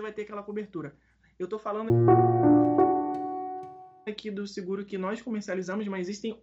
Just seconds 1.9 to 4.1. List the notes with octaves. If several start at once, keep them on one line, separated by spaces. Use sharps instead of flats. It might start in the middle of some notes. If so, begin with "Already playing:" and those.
Already playing: A#2
F#4
D4
F#4